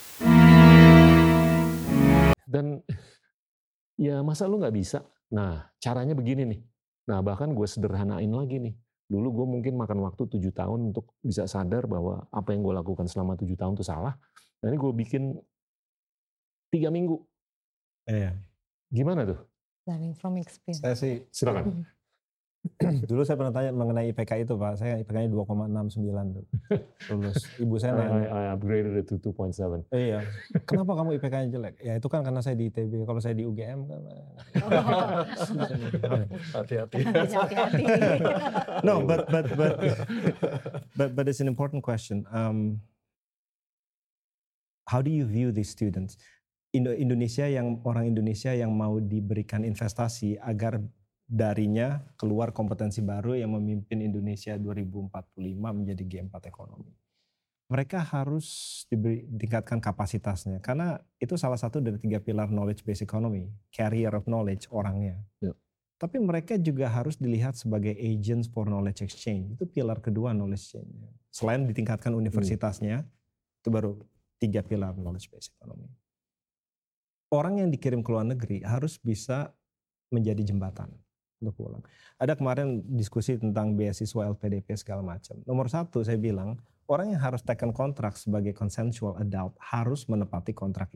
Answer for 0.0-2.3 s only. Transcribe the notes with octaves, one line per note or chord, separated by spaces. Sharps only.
E2 E3 A#3 E4
C#2 C#3 E3 A#3 C#4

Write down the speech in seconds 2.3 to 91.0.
Dan ya masa lu nggak bisa? Nah caranya begini nih. Nah bahkan gue sederhanain lagi nih. Dulu gue mungkin makan waktu tujuh tahun untuk bisa sadar bahwa apa yang gue lakukan selama tujuh tahun itu salah. Nah ini gue bikin tiga minggu. Iya. Gimana tuh? Learning from experience. Saya sih Silakan. dulu saya pernah tanya mengenai IPK itu Pak. Saya IPK-nya 2,69 tuh. Lulus. Ibu saya I, nanya, I, I upgraded it to 2.7. "Eh, iya. Kenapa kamu IPK-nya jelek? Ya itu kan karena saya di ITB. Kalau saya di UGM kan. Hati-hati. Hati-hati. no, but but but but but it's an important question. Um, how do you view these students? Indo Indonesia yang orang Indonesia yang mau diberikan investasi agar darinya keluar kompetensi baru yang memimpin Indonesia 2045 menjadi G4 ekonomi. Mereka harus diberi, tingkatkan kapasitasnya karena itu salah satu dari tiga pilar knowledge based economy, carrier of knowledge orangnya. Ya. Tapi mereka juga harus dilihat sebagai agents for knowledge exchange. Itu pilar kedua knowledge exchange. Selain ditingkatkan universitasnya, itu baru tiga pilar knowledge based economy. Orang yang dikirim ke luar negeri harus bisa menjadi jembatan untuk pulang. Ada kemarin diskusi tentang beasiswa LPDP segala macam. Nomor satu saya bilang, orang yang harus taken kontrak sebagai consensual adult harus menepati kontrak